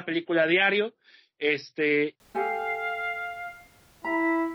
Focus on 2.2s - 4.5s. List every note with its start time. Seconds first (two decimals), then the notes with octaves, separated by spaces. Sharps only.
2.35 G4 A4 F5 G#5
4.05 E4 A#5 B6